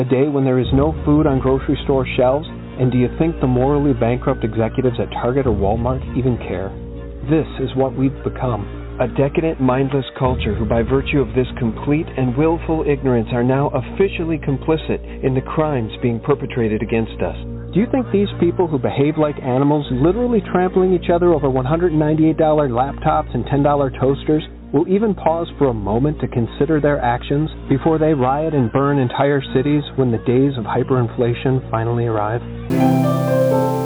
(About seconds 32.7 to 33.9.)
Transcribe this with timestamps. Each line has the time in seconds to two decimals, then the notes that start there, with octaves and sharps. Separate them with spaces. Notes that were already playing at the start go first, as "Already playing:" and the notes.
Already playing: C3 E3 C4 E4 G4
32.80 G5
33.03 D5
33.27 C5
33.51 A4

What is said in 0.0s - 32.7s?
day when there is no food on grocery store shelves? And do you think the morally bankrupt executives at Target or Walmart even care? This is what we've become. A decadent, mindless culture who by virtue of this complete and willful ignorance are now officially complicit in the crimes being perpetrated against us. Do you think these people who behave like animals, literally trampling each other over $198 laptops and $10 toasters, will even pause for a moment to consider their actions before they riot and burn entire cities when the days of hyperinflation finally arrive?